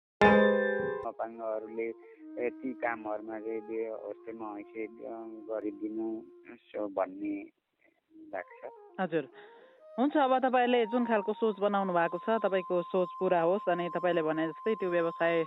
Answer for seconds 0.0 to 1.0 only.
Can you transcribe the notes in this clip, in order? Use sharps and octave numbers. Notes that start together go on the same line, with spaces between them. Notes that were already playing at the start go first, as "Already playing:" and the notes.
G#3 G4 G#4 B4 C5 A6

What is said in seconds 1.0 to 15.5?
अपाङ्गहरूले ती कामहरूमा चाहिँ होस्टेलमा हैसियत गरिदिनु भन्ने लाग्छ। हजुर। हुन्छ अब तपाईँले जुन खालको सोच बनाउनु भएको छ तपाईँको सोच पुरा होस् अनि तपाईँले भने जस्तै त्यो व्यवसाय